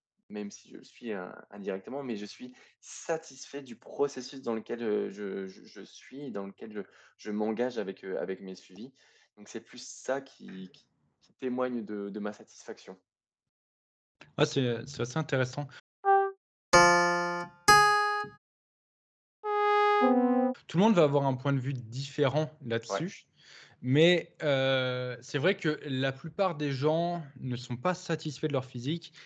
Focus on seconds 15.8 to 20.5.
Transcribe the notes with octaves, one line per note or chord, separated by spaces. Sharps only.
G4
F3
G#4
G#4
B3 C4